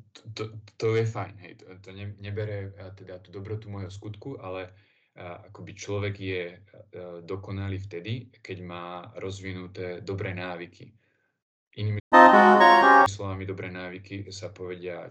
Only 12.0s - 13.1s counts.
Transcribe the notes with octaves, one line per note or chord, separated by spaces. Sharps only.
C4 D#4 F4 D#5 A5
G#3 F#4
F4 C#5 A#5 C#6
C#4 G4 C5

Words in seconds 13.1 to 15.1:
slovami, dobré návyky sa povedia